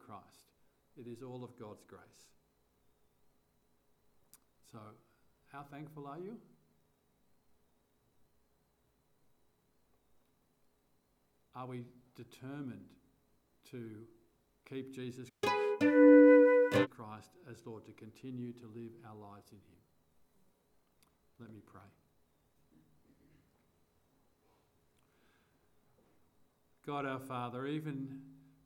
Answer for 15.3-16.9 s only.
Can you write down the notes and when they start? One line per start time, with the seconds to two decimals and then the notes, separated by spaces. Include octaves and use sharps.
15.43 G#4 B4
15.81 D4 B4
16.72 D#2 C3 D4